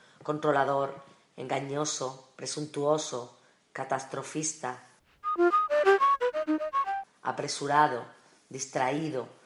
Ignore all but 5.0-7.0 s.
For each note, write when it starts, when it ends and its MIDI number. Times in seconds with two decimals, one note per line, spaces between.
5.24 5.37 87
5.37 5.50 65
5.52 5.66 87
5.69 5.83 74
5.85 5.98 67
6.00 6.14 85
6.21 6.29 71
6.34 6.42 75
6.47 6.59 63
6.59 6.68 75
6.73 6.84 85
6.86 6.99 79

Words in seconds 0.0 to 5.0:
controlador, engañoso, presuntuoso, catastrofista,